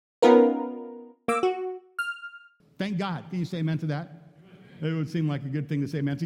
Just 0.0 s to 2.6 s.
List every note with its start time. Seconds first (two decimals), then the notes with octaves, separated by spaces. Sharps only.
0.22 B3 C#4 D#4 F4 A#4 B4
1.28 A#3 D6 E6
1.43 F#4
1.99 F6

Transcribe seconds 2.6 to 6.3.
Thank God. Can you say amen to that? It would seem like a good thing to say amen to.